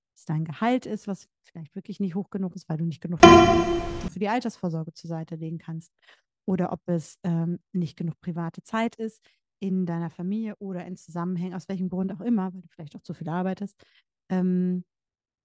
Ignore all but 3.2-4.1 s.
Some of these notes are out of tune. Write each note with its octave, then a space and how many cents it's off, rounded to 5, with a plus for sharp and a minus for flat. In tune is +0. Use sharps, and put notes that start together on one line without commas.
F4 -35